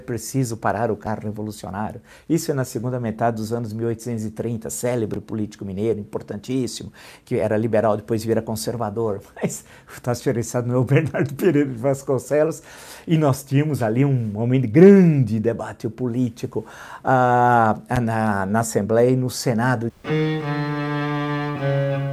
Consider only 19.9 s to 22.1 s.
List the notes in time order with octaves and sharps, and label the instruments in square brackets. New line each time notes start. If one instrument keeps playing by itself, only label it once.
[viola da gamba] D#3
D3
C#3